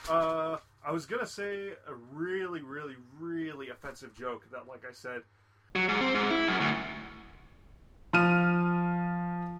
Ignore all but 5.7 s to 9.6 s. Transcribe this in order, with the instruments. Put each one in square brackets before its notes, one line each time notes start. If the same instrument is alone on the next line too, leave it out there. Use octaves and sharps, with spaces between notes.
[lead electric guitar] F#3
G#2
C4
G#2
E4
F#2
D2
[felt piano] F3 F6 D#7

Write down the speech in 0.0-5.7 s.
Uh, I was gonna say a really, really, really offensive joke that, like I said,